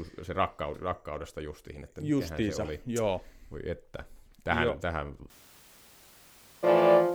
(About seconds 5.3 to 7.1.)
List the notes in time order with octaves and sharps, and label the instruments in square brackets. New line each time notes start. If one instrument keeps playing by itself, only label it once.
[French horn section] A2 E3 D5 [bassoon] F3